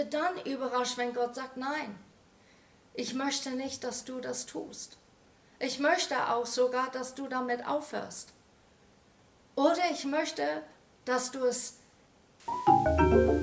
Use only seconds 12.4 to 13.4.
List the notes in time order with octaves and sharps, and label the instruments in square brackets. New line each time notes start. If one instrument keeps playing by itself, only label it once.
[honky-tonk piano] A#5 B5
[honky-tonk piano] C#2 A2 [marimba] G5 G#5
[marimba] D#2
[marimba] G#2 F#4 A#5 [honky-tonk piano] D#3 G6 D7
[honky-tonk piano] A#3 G#4 C5 [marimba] F#4
[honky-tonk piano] D4 F4 A4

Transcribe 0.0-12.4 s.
dann überrascht, wenn Gott sagt, nein, ich möchte nicht, dass du das tust. Ich möchte auch sogar, dass du damit aufhörst. Oder ich möchte, dass du es,